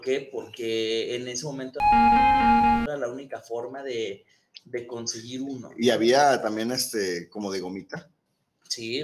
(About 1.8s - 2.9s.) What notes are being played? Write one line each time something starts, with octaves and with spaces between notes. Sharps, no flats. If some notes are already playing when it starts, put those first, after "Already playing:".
Already playing: G#5
A#3
A#3
C4
C4
A#3
A#3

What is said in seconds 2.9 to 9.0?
era la única forma de, de conseguir uno. Y había también este, como de gomita. Sí,